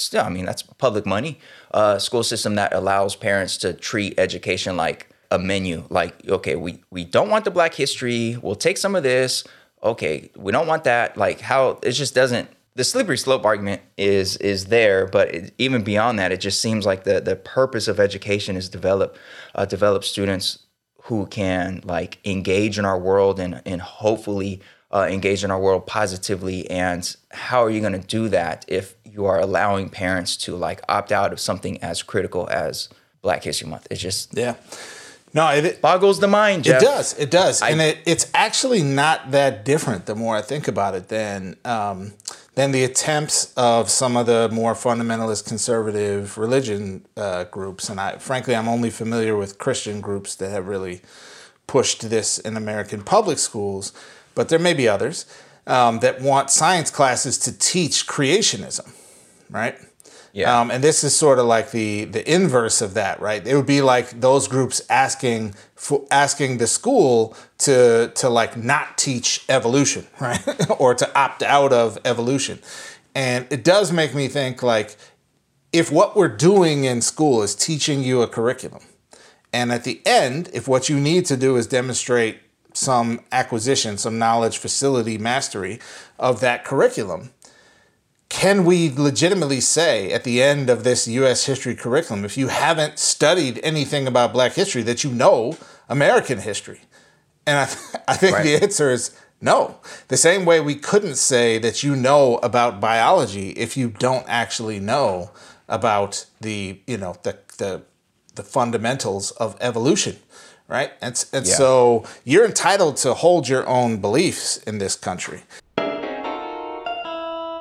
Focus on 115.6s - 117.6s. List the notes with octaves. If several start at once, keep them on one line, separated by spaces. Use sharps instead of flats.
D4 G#4 A#4 E5
C4 C#4 D#4 F#4 G#4
D#4 F4 F#4 A4 A#4
F5
E4